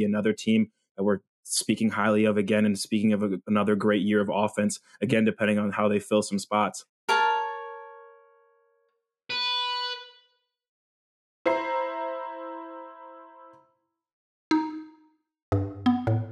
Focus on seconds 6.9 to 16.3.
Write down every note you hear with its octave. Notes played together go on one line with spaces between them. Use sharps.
A#4 C#5 A5
B4
E4 C5 A#5 C7
D#4
G2
B3
A2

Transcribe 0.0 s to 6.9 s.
another team that we're speaking highly of again and speaking of a, another great year of offense again depending on how they fill some spots.